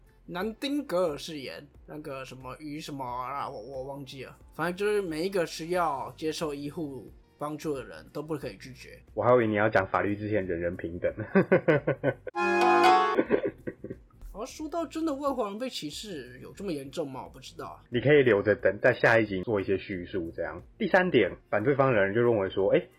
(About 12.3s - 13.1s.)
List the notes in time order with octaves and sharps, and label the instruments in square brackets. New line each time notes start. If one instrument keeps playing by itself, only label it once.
[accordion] G2 F4 G#5
[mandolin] B3
F#4 G#4 A4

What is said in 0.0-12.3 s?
南丁格尔誓言，那个什么与什么啊，我我忘记了，反正就是每一个需要接受医护帮助的人都不可以拒绝。我还以为你要讲法律之前人人平等。